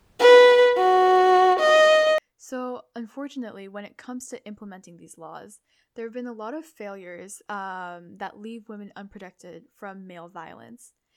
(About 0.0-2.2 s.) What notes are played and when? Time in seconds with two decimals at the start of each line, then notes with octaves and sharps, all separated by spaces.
0.20 B4
0.78 F#4
1.60 D#5